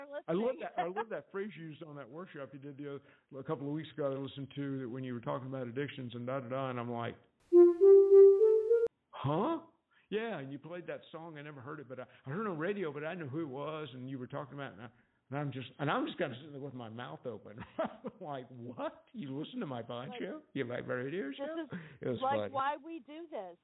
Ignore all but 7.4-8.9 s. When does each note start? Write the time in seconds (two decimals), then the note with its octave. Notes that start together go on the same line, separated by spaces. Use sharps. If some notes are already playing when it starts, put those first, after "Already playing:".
7.52 F4
7.81 G4
8.10 G4
8.39 A4
8.69 A#4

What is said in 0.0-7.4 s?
I love that. I love that phrase you used on that workshop you did the other, a couple of weeks ago. I listened to that when you were talking about addictions and da da da, and I'm like,